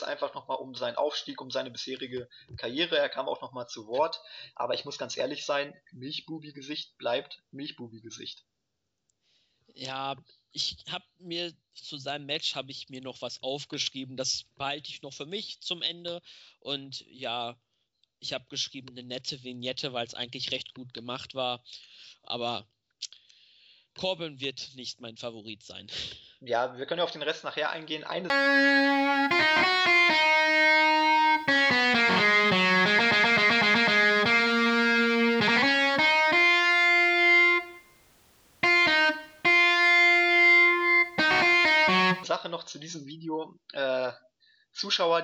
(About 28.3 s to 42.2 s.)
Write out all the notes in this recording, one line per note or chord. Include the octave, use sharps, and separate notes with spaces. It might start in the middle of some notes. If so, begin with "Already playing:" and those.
Already playing: C#4
F4
D#4
F4
F#4
F4
D#4
C#4
B3
A#3
F#3
G#3
F#3
G#3
A#3
G#3
A#3
G#3
A#3
G#3
A#3
G#3
A#3
G#3
A#3
B3
C#4
D#4
F4
F4
D#4
F4
D#4
F#4
F4
D#4
F#3